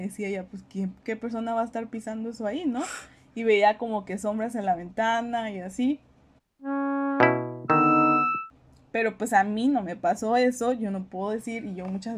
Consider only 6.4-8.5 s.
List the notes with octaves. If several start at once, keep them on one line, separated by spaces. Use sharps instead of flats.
C#4
B2 E4
D3 D#3 B3 D#4 E6